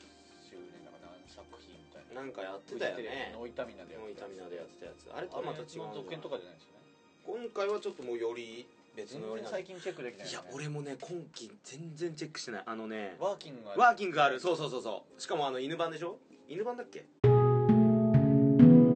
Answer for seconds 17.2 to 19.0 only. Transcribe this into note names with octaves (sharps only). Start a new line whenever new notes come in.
B2 G#4
A3
C#3
E3 B3